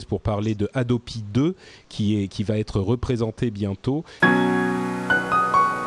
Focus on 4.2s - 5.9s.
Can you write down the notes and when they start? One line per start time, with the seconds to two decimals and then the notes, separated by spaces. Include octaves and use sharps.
4.22 B2 F#3 C#4 G#6
5.10 F#6
5.32 D#6
5.54 C#6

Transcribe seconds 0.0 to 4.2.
pour parler de Adopi 2 qui est qui va être représenté bientôt